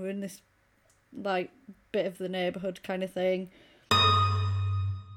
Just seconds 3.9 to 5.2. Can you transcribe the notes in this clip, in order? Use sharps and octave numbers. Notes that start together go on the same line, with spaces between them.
G2 D#6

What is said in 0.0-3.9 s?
We're in this like bit of the neighborhood kind of thing."